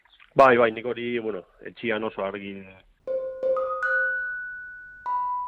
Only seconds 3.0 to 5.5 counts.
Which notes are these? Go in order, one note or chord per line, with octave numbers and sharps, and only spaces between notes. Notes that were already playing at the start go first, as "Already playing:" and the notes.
C5
C5
D#6
F#6
B5